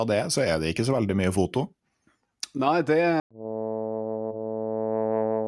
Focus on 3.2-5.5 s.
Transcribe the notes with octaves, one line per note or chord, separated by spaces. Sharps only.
A2
A2